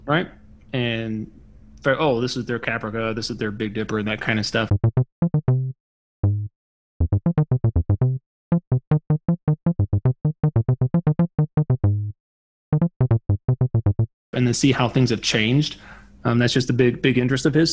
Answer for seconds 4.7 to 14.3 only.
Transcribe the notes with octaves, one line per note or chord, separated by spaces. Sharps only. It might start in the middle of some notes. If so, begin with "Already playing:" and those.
G#2
A#2
C3
F3
D#3
C3
G#2
F2
G#2
F3
D#3
C3
A#2
F2
G#2
C3
F3
C3
D#3
D#3
F3
D#3
F3
G#2
G#2
C3
D#3
D#3
A#2
C3
C3
F3
D#3
F3
D#3
D#3
C3
G#2
D#3
F3
C3
A#2
G#2
C3
C3
A#2
G#2
A#2